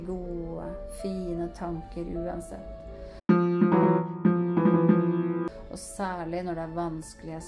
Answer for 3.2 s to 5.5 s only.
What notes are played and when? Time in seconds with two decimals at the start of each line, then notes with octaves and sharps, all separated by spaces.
3.29 F3
3.61 F3
3.72 E3 F#3
3.82 E3 F#3
4.25 F3
4.57 E3
4.65 F3
4.74 E3
4.89 F3